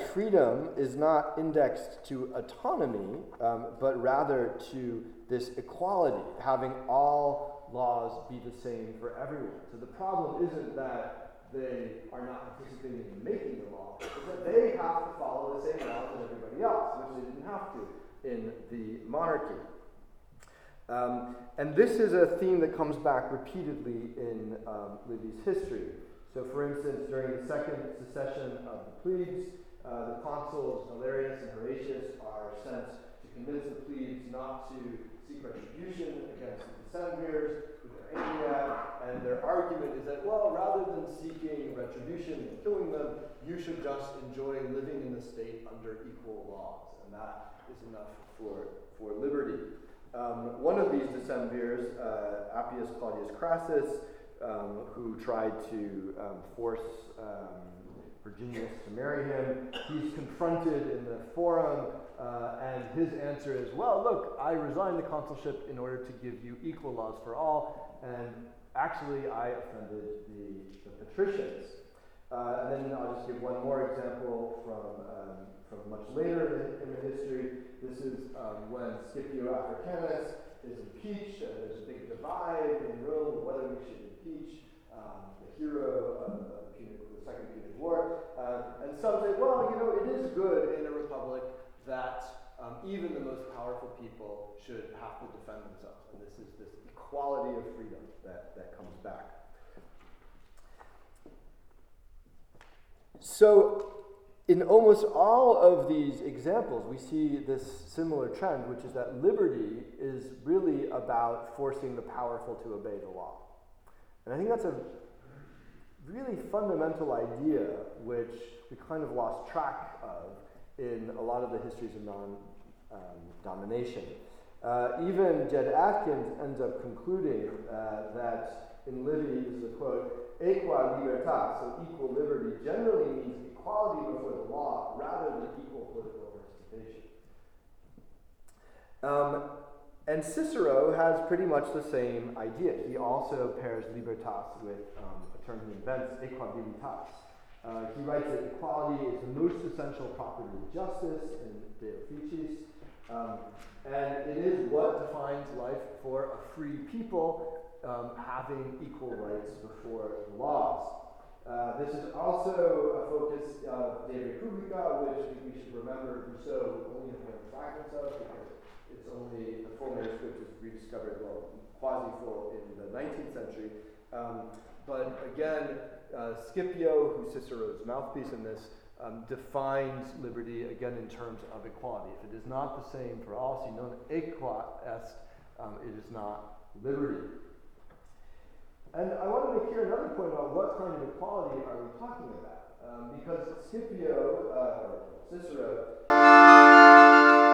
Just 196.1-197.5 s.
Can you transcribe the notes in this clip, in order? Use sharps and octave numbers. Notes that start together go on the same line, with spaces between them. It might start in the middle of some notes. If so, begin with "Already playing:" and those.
Already playing: D4 F4 A4
E6
D#6
F6
E6
F6
E6